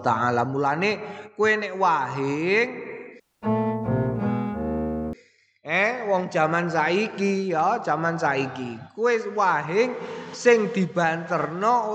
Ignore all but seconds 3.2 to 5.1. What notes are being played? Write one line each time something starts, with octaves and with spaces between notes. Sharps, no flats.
A#2 A3
A#1 C3
B2 G#3
D#2